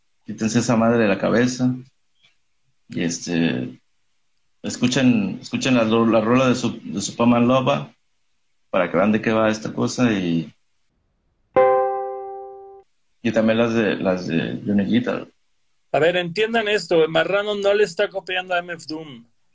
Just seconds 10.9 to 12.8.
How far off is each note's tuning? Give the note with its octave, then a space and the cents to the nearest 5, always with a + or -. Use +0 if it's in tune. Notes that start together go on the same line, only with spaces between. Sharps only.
G4 +0 C5 -15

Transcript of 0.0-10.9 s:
Quítense esa madre de la cabeza. Y este, escuchen, escuchen la, la rola de su, de Superman Loba para que vean de qué va esta cosa y,